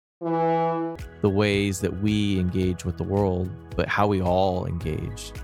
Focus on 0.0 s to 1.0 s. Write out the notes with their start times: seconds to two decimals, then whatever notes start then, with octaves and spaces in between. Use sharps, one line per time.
0.22 E3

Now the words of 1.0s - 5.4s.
the ways that we engage with the world, but how we all engage.